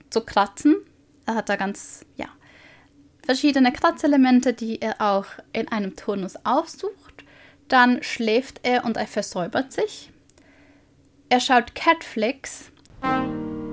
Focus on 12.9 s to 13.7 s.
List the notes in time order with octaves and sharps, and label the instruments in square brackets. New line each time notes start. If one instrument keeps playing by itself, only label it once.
[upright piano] G2 D#3 A#3 [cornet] C4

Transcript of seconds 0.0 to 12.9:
zu kratzen. Er hat da ganz, ja, verschiedene Kratzelemente, die er auch in einem Turnus aufsucht. Dann schläft er und er versäubert sich. Er schaut Catflix.